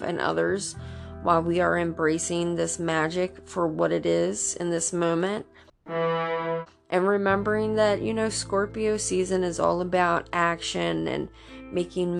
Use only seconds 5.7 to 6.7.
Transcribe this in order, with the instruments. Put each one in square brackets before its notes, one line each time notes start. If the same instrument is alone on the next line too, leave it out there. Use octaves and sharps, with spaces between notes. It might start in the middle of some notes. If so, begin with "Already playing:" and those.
[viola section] E3